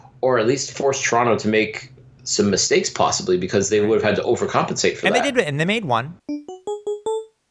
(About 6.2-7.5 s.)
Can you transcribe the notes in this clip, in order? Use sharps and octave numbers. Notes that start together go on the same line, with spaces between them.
D4
F#4
G#4
G#4
A4